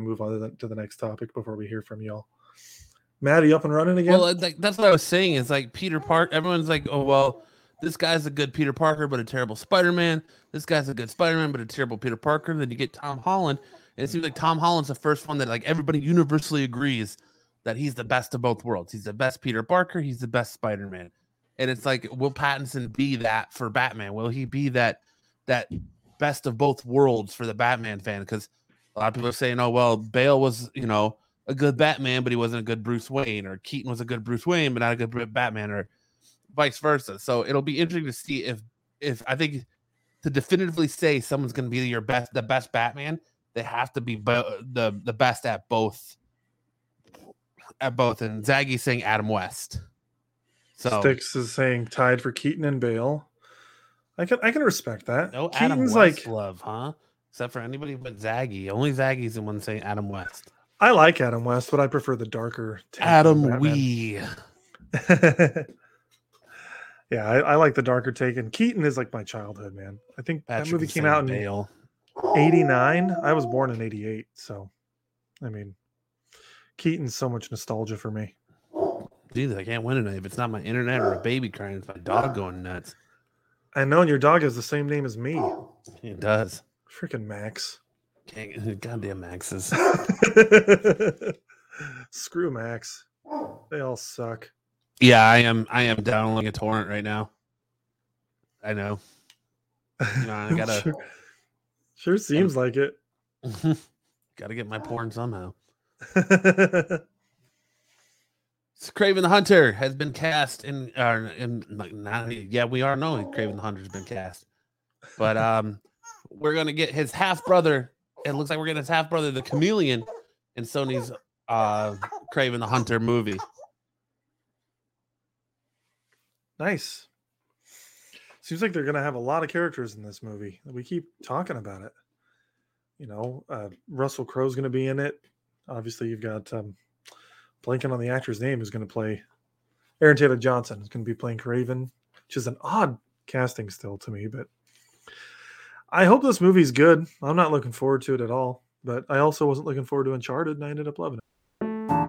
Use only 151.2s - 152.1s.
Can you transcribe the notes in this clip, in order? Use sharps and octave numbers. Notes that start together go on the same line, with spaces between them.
A3
E2 A#2 D3 A5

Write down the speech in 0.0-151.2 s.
move on to the, to the next topic before we hear from y'all. You up and running again? Well, uh, like that's what I was saying. Is like Peter Park. Everyone's like, oh well, this guy's a good Peter Parker, but a terrible Spider Man. This guy's a good Spider Man, but a terrible Peter Parker. And Then you get Tom Holland, and it seems like Tom Holland's the first one that like everybody universally agrees that he's the best of both worlds. He's the best Peter Parker. He's the best Spider Man. And it's like, will Pattinson be that for Batman? Will he be that that best of both worlds for the Batman fan? Because a lot of people are saying, oh well, Bale was you know a good Batman, but he wasn't a good Bruce Wayne, or Keaton was a good Bruce Wayne, but not a good Batman, or vice versa. So it'll be interesting to see if if I think to definitively say someone's going to be your best, the best Batman, they have to be bo- the the best at both at both. And Zaggy's saying Adam West. So Sticks is saying tied for Keaton and Bale. I can I can respect that. no Adam Keaton's West like love, huh? Except for anybody but Zaggy. Only Zaggy's the one saying Adam West. I like Adam West, but I prefer the darker Adam Wee. yeah, I, I like the darker take, and Keaton is like my childhood, man. I think Patrick that movie came out in Bale. '89. I was born in '88, so I mean, Keaton's so much nostalgia for me. Jesus, I can't win tonight. If it's not my internet or a baby crying, it's my dog going nuts. I know, and your dog has the same name as me. It does. Freaking Max. Can't, goddamn Maxes. Screw Max. They all suck. Yeah, I am. I am downloading a torrent right now. I know. You know, I gotta- sure, sure seems like it. gotta get my porn somehow. Kraven the Hunter has been cast in. Uh, in not, yeah, we are knowing Kraven the Hunter's been cast, but um, we're gonna get his half brother. It looks like we're getting his half brother, the Chameleon, in Sony's uh Kraven the Hunter movie. nice. Seems like they're gonna have a lot of characters in this movie. We keep talking about it. You know, uh, Russell Crowe's gonna be in it. Obviously, you've got um, blanking on the actor's name is gonna play Aaron Taylor Johnson is gonna be playing Kraven, which is an odd casting still to me, but I hope this movie's good. I'm not looking forward to it at all, but I also wasn't looking forward to Uncharted, and I ended up loving